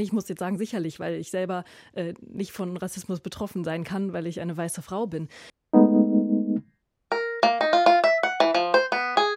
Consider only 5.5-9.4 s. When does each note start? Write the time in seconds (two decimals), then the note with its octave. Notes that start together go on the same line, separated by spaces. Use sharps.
5.73 G#3 A3 B3 D#4
7.12 A#4
7.43 A#3
7.61 D#4
7.73 F4
7.86 F4
8.04 E5
8.23 F#5
8.40 E3
8.55 F3
8.74 C5
8.92 B3
9.17 G#4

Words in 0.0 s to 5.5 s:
Ich muss jetzt sagen sicherlich, weil ich selber äh, nicht von Rassismus betroffen sein kann, weil ich eine weiße Frau bin.